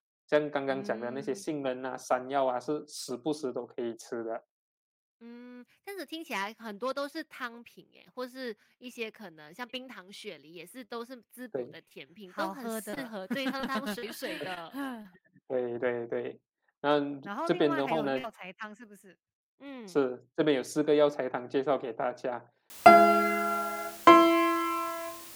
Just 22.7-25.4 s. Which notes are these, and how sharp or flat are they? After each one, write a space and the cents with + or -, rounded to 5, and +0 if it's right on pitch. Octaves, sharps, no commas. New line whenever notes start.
G#3 -5 E4 +30 F5 -35
E4 +20 C6 +0